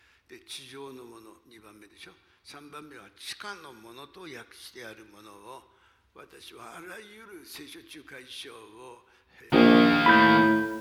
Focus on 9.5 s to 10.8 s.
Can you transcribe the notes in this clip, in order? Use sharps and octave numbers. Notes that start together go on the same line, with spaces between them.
A#1 D#3 A#3
A2 B5 G6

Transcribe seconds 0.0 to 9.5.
で地上のもの2番目でしょ。3番目は地下のものと訳してあるものを 私はあらゆる聖書中華一章を